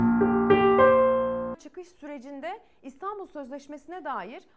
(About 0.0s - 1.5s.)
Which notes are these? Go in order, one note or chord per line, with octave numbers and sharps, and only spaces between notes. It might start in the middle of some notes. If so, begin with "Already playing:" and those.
Already playing: A#1 A#2
G4
G4
C5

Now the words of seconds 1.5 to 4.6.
çıkış sürecinde İstanbul Sözleşmesi'ne dair